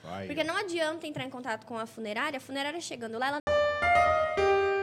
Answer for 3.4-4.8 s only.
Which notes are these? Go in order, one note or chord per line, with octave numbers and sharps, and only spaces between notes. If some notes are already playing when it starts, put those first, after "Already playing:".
D5
F5
D#5
D#5
G4